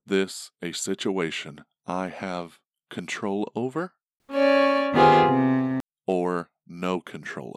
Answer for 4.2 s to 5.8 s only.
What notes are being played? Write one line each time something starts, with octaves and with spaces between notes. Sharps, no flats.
C#4 C#5 D5
D#3 B3 F4 G4 G#4 C5
C3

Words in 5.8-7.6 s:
or no control